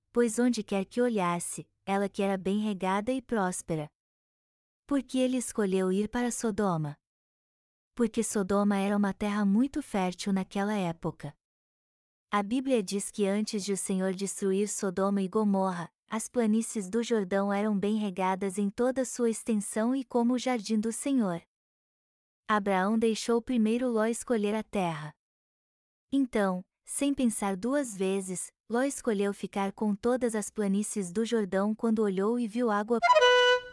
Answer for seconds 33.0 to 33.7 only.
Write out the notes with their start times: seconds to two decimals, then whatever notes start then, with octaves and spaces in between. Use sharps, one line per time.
33.02 F5
33.08 B5
33.14 D#5
33.20 B4